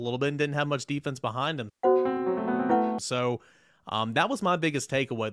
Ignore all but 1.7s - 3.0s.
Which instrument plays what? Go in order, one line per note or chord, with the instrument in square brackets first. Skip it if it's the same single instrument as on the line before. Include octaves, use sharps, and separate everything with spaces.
[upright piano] B3 [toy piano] F#4 C5 F#5
[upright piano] C4
F#3
A3
B3
C4
[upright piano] A3 [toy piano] E4 B4 F#5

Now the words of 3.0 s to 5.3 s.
So um, that was my biggest takeaway.